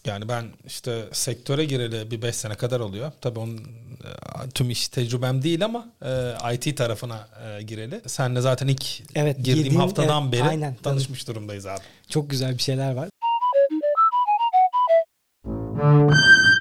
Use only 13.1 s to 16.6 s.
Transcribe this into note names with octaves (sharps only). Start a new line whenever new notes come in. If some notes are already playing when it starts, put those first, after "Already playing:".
A#5
B5
C#5
D#4
D5
E6
B5
G#5
A#5
F#5
B5
E5
A1
D3
G6